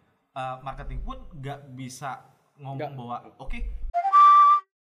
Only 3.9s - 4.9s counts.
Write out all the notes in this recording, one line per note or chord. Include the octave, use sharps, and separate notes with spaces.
F5
G5
D6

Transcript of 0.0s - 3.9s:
uh, marketing pun nggak bisa ngomong Nggak. bahwa oke